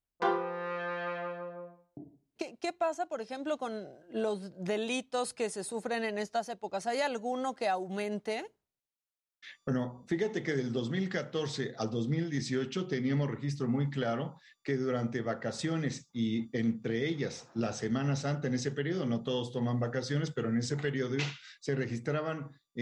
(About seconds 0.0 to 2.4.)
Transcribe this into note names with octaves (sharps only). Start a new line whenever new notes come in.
F3 F4 G4 B4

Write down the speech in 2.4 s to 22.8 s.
qué, pasa, por ejemplo, con los delitos que se sufren en estas épocas? ¿Hay alguno que aumente? Bueno, fíjate que del 2014 al 2018 teníamos registro muy claro que durante vacaciones y entre ellas la Semana Santa, en ese periodo, no todos toman vacaciones, pero en ese periodo se registraban